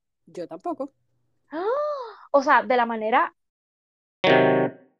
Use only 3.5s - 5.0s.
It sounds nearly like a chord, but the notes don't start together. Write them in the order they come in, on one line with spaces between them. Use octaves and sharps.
F#3 D#3 C3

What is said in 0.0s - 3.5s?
Yo tampoco. ¡Ah! O sea, de la manera